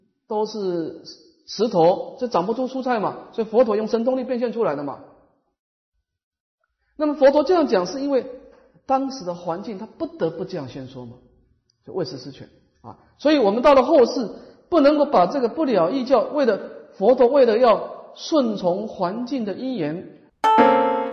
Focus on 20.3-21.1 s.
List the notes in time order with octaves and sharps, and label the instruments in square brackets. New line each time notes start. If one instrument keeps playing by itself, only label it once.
[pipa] A4
[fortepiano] A#3 C4 C#4